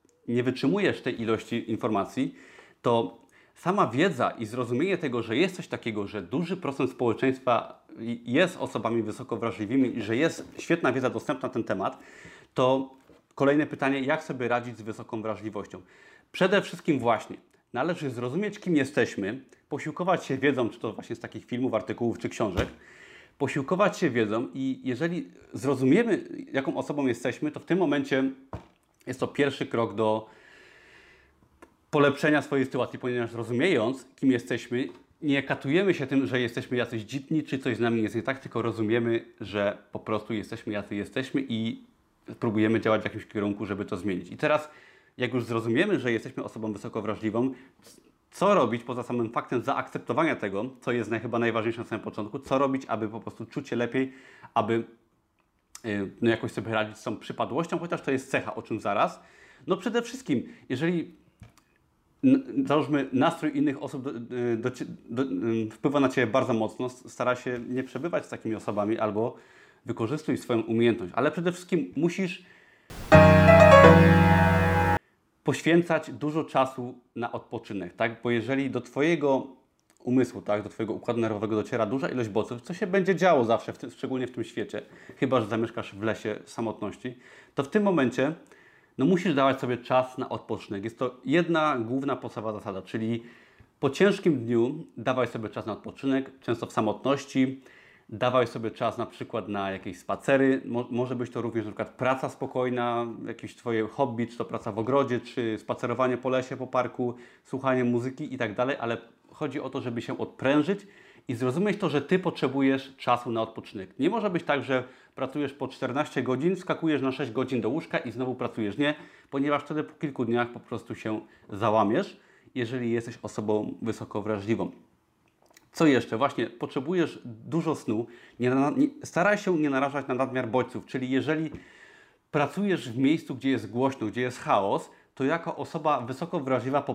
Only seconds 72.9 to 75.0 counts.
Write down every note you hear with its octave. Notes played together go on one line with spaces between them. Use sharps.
F#2 D#3 D#5
E5
D#5
C#5
F#2 E3 B4